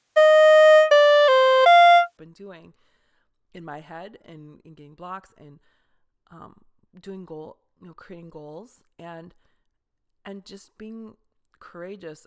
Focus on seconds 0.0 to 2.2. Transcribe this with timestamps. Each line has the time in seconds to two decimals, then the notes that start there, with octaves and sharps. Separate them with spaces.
0.17 D#5
0.91 D5
1.28 C5
1.66 F5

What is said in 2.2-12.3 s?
been doing in my head and in getting blocks and um, doing goal, you know, creating goals and and just being courageous